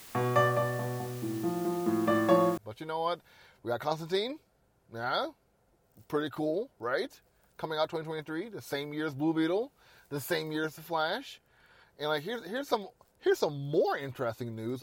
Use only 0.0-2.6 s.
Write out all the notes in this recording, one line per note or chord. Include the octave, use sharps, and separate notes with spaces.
B2
B2 D5
B2 D5
B2
B2
A2
F3
F3
A2
A2 D5
F3 C#5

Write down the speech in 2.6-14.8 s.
But you know what? We got Constantine. Yeah, pretty cool, right? Coming out 2023, the same year as Blue Beetle, the same year as The Flash. And like here's here's some here's some more interesting news.